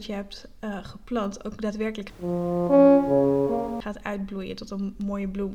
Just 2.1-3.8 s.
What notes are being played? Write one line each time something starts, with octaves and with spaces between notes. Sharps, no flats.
F3
C#4
C#3
A#3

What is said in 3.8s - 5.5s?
gaat uitbloeien tot een mooie bloem